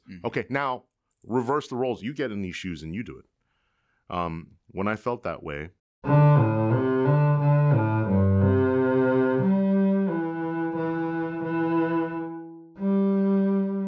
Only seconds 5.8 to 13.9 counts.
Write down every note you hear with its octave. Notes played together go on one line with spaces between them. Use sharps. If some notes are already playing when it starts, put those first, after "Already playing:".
D3
A2
C3
D3
D3
A2
G2
C3
G3
E3
E3
E3
G3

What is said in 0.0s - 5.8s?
Mhm. Okay, now reverse the roles. You get in these shoes and you do it. Um, when I felt that way,